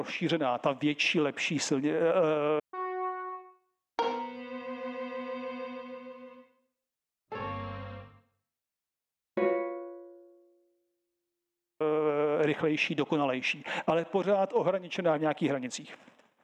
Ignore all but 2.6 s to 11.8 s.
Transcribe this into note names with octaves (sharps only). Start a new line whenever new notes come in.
F#4
B3 A#4 C5
G1 A#3 C4 A4 C#5
F4 F#4 B4 C#5